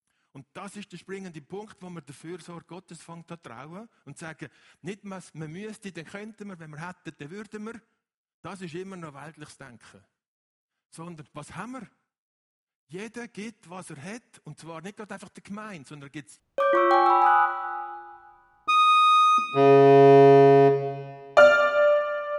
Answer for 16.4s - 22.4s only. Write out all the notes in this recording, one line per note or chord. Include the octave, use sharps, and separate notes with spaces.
C#5 D6 G6
F4 C#6 E6
G5 G#5
B5 E6
G#5 D#6 F#6
D#6
C#3
D5 F6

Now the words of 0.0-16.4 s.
Und das ist der springende Punkt, wo wir der Fürsorge Gottes fängt an trauen und sagen, nicht was man müsste, dann könnten wir, wenn wir hätten, dann würden wir. Das ist immer noch weltliches Denken. Sondern, was haben wir? Jeder gibt, was er hat, und zwar nicht gerade einfach der Gemeinde, sondern gibt es